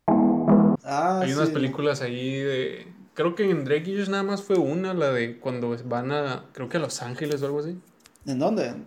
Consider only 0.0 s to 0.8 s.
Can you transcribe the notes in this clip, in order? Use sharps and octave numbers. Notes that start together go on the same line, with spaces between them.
E3 G#3 B3
E3 G#3 B3